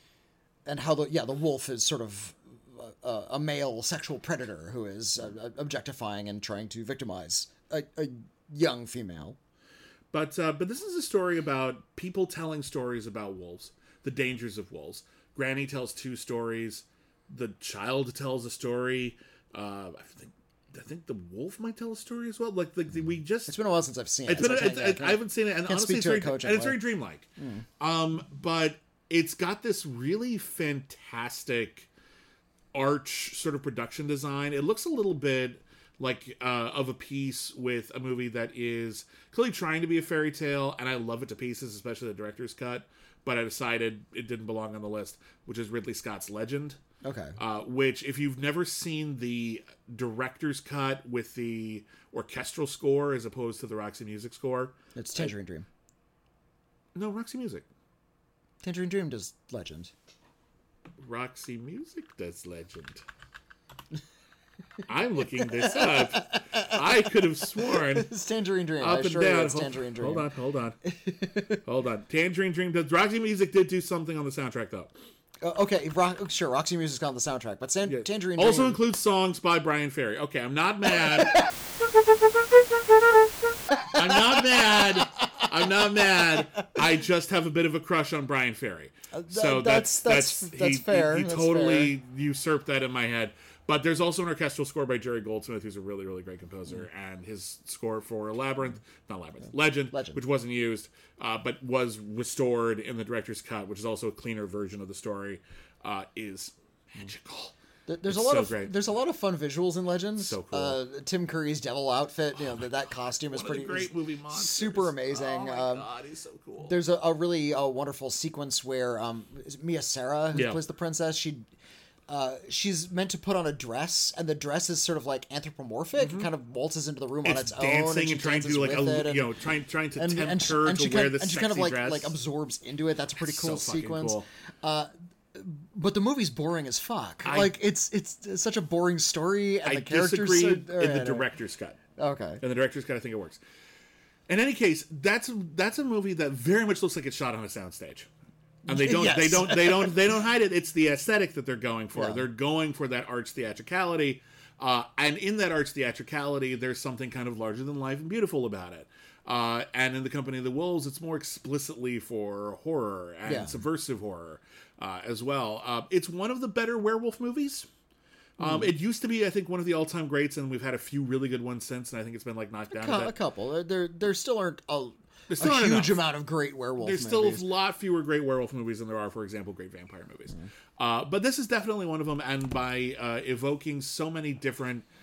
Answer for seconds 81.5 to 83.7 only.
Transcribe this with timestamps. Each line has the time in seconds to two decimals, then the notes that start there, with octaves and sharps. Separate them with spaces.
81.80 A#4
81.93 A4
82.07 A4
82.21 A4
82.34 A#4
82.52 B4
82.71 A#4
82.88 A4
83.00 A#4
83.13 A4
83.42 A#4